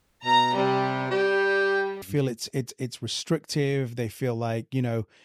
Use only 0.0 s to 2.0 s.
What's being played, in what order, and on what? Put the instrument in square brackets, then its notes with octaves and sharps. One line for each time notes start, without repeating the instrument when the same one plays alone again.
[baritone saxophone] B2 [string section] A#5
[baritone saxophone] C3 [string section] G3
[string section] G3 [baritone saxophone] G4